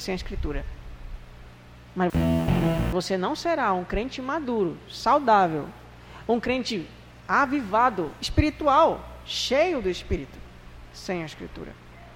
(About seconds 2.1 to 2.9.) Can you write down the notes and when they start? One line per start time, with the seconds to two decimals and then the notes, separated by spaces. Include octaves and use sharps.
2.14 E2
2.48 F1
2.62 E3
2.78 A#1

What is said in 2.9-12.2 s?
você não será um crente maduro, saudável, um crente avivado, espiritual, cheio do Espírito, sem a Escritura.